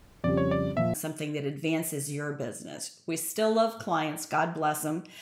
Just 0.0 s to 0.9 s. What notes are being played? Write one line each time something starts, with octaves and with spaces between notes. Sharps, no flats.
F2 C#3 G3 D5
C#5
D5
A#2 F3 E5